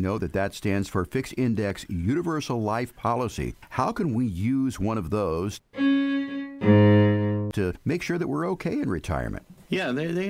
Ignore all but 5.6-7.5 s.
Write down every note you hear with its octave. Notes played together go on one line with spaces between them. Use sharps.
C#4
G#2